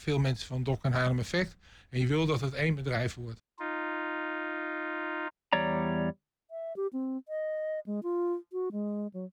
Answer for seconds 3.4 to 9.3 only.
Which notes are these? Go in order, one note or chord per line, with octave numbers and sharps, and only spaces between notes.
D#4 F4
E2 G3 C#5 D5 A#5
E5
G4
C4
D#5
G#3
F4
F#4
G#3
F#3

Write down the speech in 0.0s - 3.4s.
Veel mensen van Dok en Haarlem Effect. En je wil dat het één bedrijf wordt.